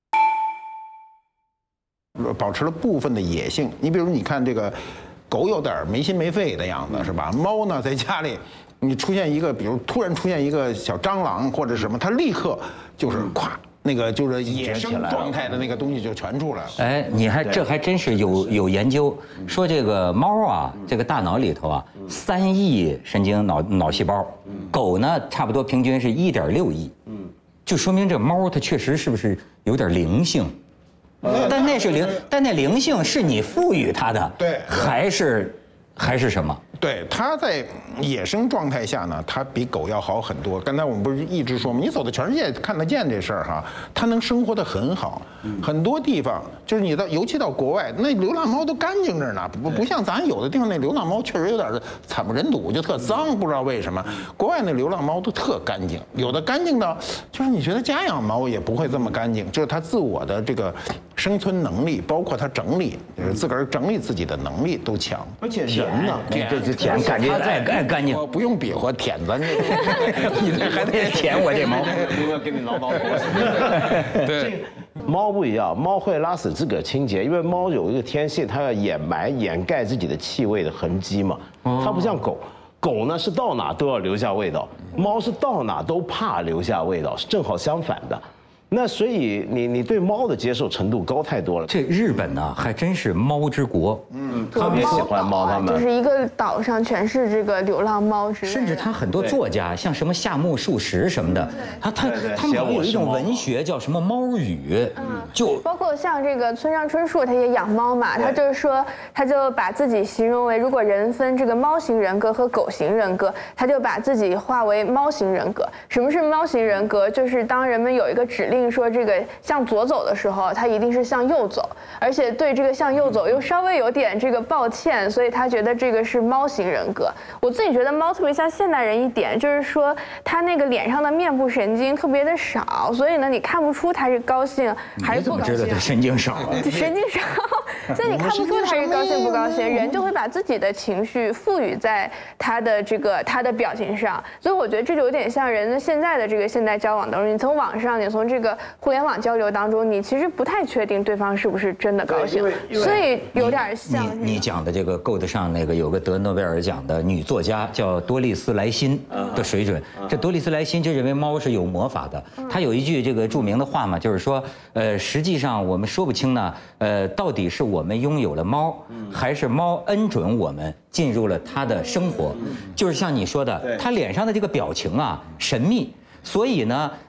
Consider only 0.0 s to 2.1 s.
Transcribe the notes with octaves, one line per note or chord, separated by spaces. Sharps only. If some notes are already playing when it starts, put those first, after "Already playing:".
A5 D7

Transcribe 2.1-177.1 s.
保持了部分的野性。你比如你看这个狗有点没心没肺的样子是吧？猫呢在家里。你出现一个，比如突然出现一个小蟑螂或者什么，它立刻就是咵，那个就是野生状态的那个东西就全出来了。哎，你还这还真是有有研究，说这个猫啊，这个大脑里头啊，三亿神经脑脑细胞，狗呢差不多平均是一点六亿，嗯，就说明这猫它确实是不是有点灵性？但那是灵，但那灵性是你赋予它的，对，还是还是什么？对，它在野生状态下呢，它比狗要好很多。刚才我们不是一直说吗？你走到全世界看得见这事儿哈，它能生活的很好。很多地方就是你到，尤其到国外，那流浪猫都干净着呢，不不像咱有的地方那流浪猫确实有点惨不忍睹，就特脏，不知道为什么。国外那流浪猫都特干净，有的干净到就是你觉得家养猫也不会这么干净，就是它自我的这个生存能力，包括它整理，就是自个儿整理自己的能力都强。而且人呢，这这舔感觉爱爱干净，不用比划舔咱这，你这还得舔我这猫，给你挠挠脖子？对。猫不一样，猫会拉屎自个儿清洁，因为猫有一个天性，它要掩埋、掩盖自己的气味的痕迹嘛。它不像狗，狗呢是到哪都要留下味道，猫是到哪都怕留下味道，是正好相反的。那所以你你对猫的接受程度高太多了。这日本呢还真是猫之国，嗯，特别喜欢猫，他们就是一个岛上全是这个流浪猫之，甚至他很多作家，像什么夏目漱石什么的，他他他们有一种文学叫什么猫语，嗯就包括像这个村上春树，他也养猫嘛，他就是说，他就把自己形容为，如果人分这个猫型人格和狗型人格，他就把自己化为猫型人格。什么是猫型人格？就是当人们有一个指令。说这个向左走的时候，他一定是向右走，而且对这个向右走又稍微有点这个抱歉，所以他觉得这个是猫型人格。我自己觉得猫特别像现代人一点，就是说他那个脸上的面部神经特别的少，所以呢你看不出他是高兴还是不高兴。知道他神经少？神经少，所以你看不出他是高兴不高兴。人就会把自己的情绪赋予在他的这个他的表情上，所以我觉得这就有点像人的现在的这个现代交往当中，你从网上，你从这个。互联网交流当中，你其实不太确定对方是不是真的高兴，所以有点像你你讲的这个够得上那个有个得诺贝尔奖的女作家叫多丽丝莱辛的水准。这多丽丝莱辛就认为猫是有魔法的。她有一句这个著名的话嘛，就是说，呃，实际上我们说不清呢，呃，到底是我们拥有了猫，还是猫恩准我们进入了它的生活。就是像你说的，他脸上的这个表情啊，神秘，所以呢。